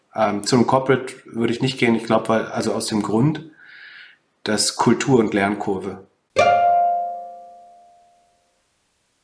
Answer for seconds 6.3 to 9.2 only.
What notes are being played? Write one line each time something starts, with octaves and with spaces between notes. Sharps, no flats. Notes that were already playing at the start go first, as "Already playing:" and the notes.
C5 D5 F5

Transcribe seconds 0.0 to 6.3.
Ähm, zu einem Corporate würde ich nicht gehen, ich glaube, weil, also aus dem Grund, dass Kultur und Lernkurve